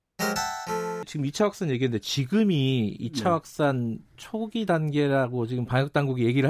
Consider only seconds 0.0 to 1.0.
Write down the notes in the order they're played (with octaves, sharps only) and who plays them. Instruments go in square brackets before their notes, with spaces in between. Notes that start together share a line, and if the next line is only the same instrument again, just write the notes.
[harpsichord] F#3 G#3 G4 A#4 C5 C6
E5 F#5 G5 A5
F3 A3